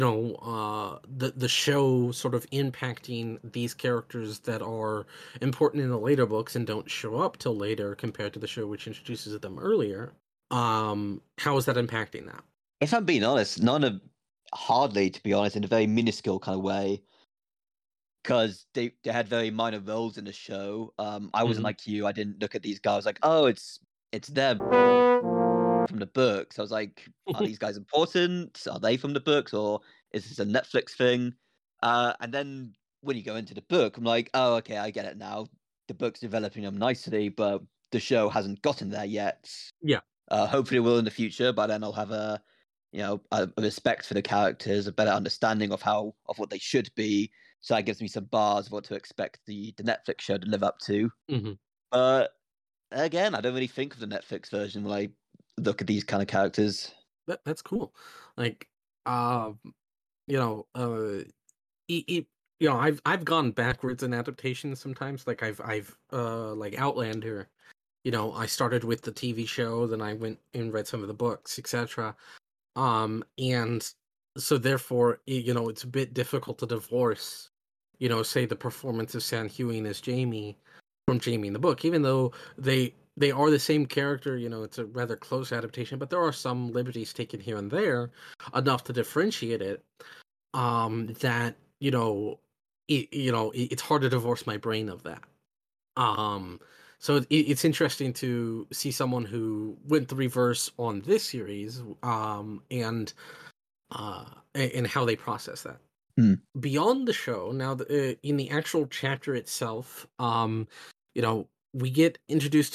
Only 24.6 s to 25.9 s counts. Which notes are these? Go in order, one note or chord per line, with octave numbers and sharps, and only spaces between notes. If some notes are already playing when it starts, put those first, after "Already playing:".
Already playing: C2 A#2 G3
B3 B4
A2 F3 A#3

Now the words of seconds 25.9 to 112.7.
from the books. I was like, are these guys important? Are they from the books, or is this a Netflix thing? Uh, and then when you go into the book, I'm like, oh, okay, I get it now. The book's developing them nicely, but the show hasn't gotten there yet. Yeah. Uh, hopefully, it will in the future. But then I'll have a you know a, a respect for the characters, a better understanding of how of what they should be. So that gives me some bars of what to expect the the Netflix show to live up to. Mm-hmm. But again, I don't really think of the Netflix version when I look at these kind of characters. That that's cool. Like, um, you know, uh, it, it you know, I've I've gone backwards in adaptations sometimes. Like I've I've uh like Outlander. You know, I started with the TV show, then I went and read some of the books, etc. Um, and so therefore, you know, it's a bit difficult to divorce, you know, say the performance of Sam Heughan as Jamie from Jamie in the book, even though they they are the same character. You know, it's a rather close adaptation, but there are some liberties taken here and there, enough to differentiate it. Um, that you know, it, you know, it, it's hard to divorce my brain of that. Um, so it, it's interesting to see someone who went the reverse on this series, um, and uh, and how they process that. Hmm. Beyond the show, now the, uh, in the actual chapter itself, um, you know, we get introduced